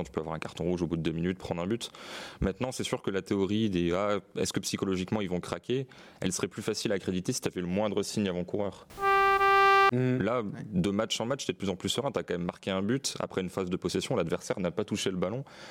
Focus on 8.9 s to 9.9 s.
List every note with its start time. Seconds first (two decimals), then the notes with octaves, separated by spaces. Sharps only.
9.00 G4
9.39 G4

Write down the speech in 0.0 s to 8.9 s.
Hein. Tu peux avoir un carton rouge au bout de deux minutes, prendre un but. Maintenant, c'est sûr que la théorie des ah, est-ce que psychologiquement ils vont craquer, elle serait plus facile à accréditer si tu fait le moindre signe avant-coureur.